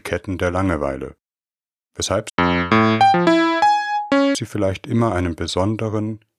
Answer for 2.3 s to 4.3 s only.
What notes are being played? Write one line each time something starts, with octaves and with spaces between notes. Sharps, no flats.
F2
A2
G5
F3
E4
G#5
C#4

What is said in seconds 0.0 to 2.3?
Ketten der Langeweile, weshalb